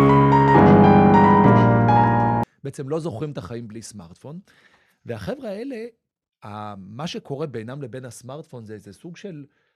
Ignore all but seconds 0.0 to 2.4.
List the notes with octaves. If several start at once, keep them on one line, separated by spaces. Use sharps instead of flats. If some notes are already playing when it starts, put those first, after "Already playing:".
Already playing: C#2 C#3 G#3 C#6
B5
A#5
A#5
G1 G2 E3 G#3 B3 G#5
G5
A#5
B5
A#5
A#1 A#2 G3 A#3 B5
G#5
A#5
G#5